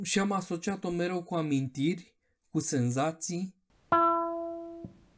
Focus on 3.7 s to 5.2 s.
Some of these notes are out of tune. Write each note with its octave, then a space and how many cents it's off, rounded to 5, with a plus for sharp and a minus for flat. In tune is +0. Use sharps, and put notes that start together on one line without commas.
E4 +30